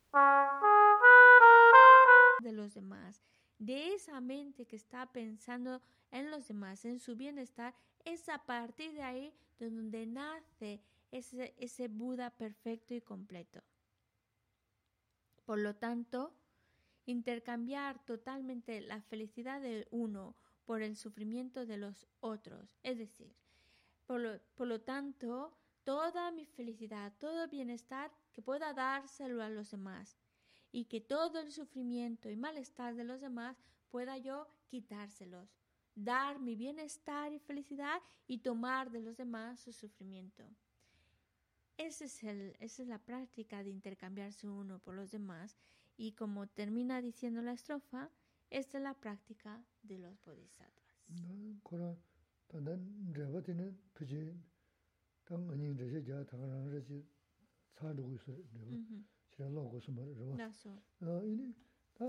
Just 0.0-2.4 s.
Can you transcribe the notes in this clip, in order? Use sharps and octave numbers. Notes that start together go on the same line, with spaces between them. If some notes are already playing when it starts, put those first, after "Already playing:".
C#4
G#4
B4
A#4
C5
B4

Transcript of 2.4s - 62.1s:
de los demás, de esa mente que está pensando en los demás, en su bienestar, es a partir de ahí donde nace ese, ese Buda perfecto y completo. Por lo tanto, intercambiar totalmente la felicidad de uno por el sufrimiento de los otros. Es decir, por lo, tanto, toda mi felicidad, todo bienestar, que pueda dárselo a los demás y que todo el sufrimiento y malestar de los demás pueda yo quitárselos, dar mi bienestar y felicidad y tomar de los demás su sufrimiento. Ese es el, esa es la práctica de intercambiarse uno por los demás y como termina diciendo la estrofa, esta es la práctica de los bodhisattvas. Tā